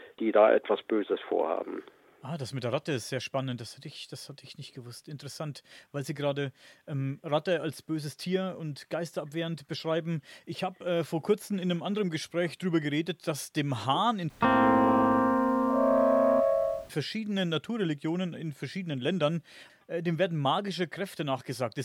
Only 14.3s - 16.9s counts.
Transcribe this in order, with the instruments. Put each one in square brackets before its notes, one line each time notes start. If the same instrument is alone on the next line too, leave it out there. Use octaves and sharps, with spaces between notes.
[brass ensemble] B1 A2 [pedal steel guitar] A#3 C4
[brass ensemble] C#5 D#5 E5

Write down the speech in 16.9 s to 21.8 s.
verschiedenen Naturreligionen in verschiedenen Ländern äh, dem werden magische Kräfte nachgesagt.